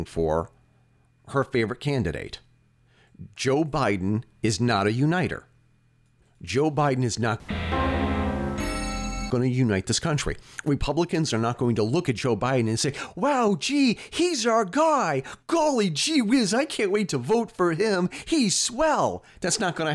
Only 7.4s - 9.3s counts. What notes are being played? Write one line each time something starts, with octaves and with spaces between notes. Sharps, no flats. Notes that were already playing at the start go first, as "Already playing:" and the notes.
E2 G#3 B3 A4 F5
C#2 C4
F1 G#3 D4 E6 C#7 E7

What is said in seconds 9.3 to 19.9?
going to unite this country. Republicans are not going to look at Joe Biden and say, wow, gee, he's our guy. Golly gee whiz, I can't wait to vote for him. He's swell. That's not going to